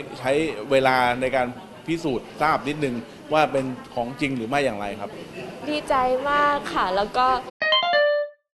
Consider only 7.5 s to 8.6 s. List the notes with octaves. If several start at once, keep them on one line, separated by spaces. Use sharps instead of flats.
D#5
C6
F5
D5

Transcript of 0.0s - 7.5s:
ใช้เวลาในการพิสูจน์ทราบนิดนึงว่าเป็นของจริงหรือไม่อย่างไรครับดีใจมากค่ะ แล้วก็